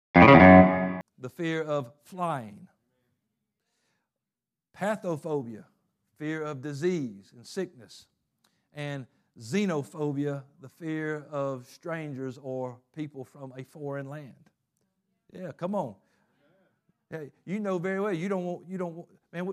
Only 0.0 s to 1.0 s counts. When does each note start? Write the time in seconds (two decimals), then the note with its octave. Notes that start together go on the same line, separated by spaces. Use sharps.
0.16 F2
0.22 A2
0.28 C#3
0.34 E2
0.40 F#2